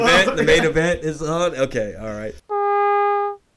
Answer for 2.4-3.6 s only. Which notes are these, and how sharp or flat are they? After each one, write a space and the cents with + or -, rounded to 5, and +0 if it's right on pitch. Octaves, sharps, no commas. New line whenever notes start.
G#4 -35